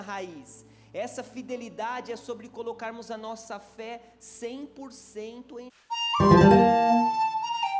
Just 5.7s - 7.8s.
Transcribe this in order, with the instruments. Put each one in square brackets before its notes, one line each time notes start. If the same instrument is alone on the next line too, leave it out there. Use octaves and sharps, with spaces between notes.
[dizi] A#5
D6
[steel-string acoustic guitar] G3 [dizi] C6
[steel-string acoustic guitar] F3
[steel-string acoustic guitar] G3 [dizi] A5
[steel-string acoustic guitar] A#3 [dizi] A5
[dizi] A#5
A#5
G5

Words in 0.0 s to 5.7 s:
raiz. Essa fidelidade é sobre colocarmos a nossa fé 100% em